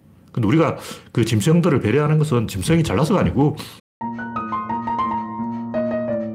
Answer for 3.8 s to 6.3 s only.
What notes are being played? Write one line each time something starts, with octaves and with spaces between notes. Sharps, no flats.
A#2 A#5
F#6
A2 D#6
C6
A#2 A#5
A#5
C6
A2
A#5
A#2
A#2 D#5
D#5
A2 D5